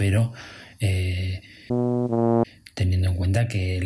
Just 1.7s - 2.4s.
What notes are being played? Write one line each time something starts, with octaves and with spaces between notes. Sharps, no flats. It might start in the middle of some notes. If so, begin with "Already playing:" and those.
Already playing: B2
A#2